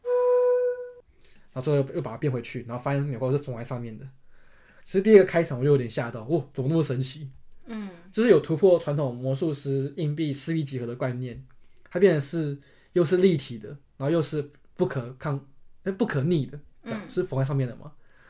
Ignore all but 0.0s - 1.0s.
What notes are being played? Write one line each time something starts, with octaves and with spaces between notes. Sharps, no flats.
B4